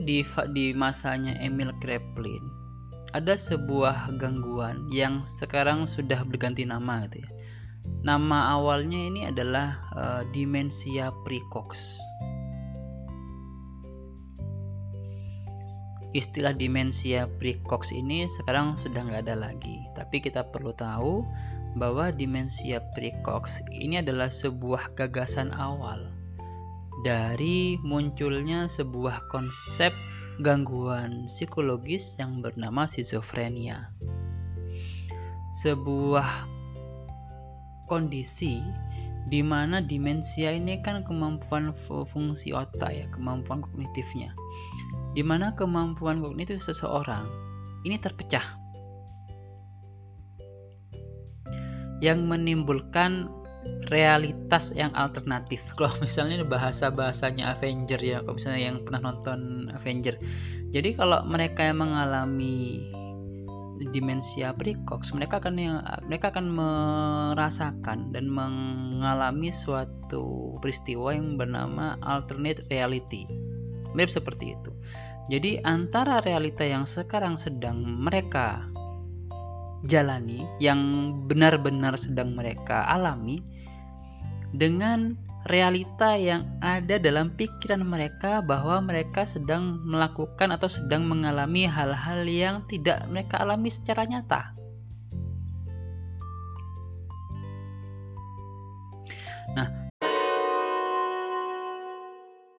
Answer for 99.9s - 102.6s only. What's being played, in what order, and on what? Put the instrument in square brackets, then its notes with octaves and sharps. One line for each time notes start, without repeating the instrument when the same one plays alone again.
[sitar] B3 C#4 D#4 [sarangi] F#4 [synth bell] A4 A#4 [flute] C6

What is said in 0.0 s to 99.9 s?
di di masanya Emil Kraepelin ada sebuah gangguan yang sekarang sudah berganti nama gitu ya Nama awalnya ini adalah uh, demensia precox. Istilah demensia precox ini sekarang sudah nggak ada lagi, tapi kita perlu tahu bahwa demensia precox ini adalah sebuah gagasan awal dari munculnya sebuah konsep gangguan psikologis yang bernama schizophrenia. Sebuah kondisi di mana demensia ini kan kemampuan fungsi otak ya, kemampuan kognitifnya. Di mana kemampuan kognitif seseorang ini terpecah. Yang menimbulkan realitas yang alternatif. Kalau misalnya bahasa bahasanya Avenger ya, kalau misalnya yang pernah nonton Avenger. Jadi kalau mereka yang mengalami demensia precox, mereka akan yang mereka akan merasakan dan mengalami suatu peristiwa yang bernama alternate reality. Mirip seperti itu. Jadi antara realita yang sekarang sedang mereka jalani, yang benar-benar sedang mereka alami, dengan realita yang ada dalam pikiran mereka bahwa mereka sedang melakukan atau sedang mengalami hal-hal yang tidak mereka alami secara nyata. Nah,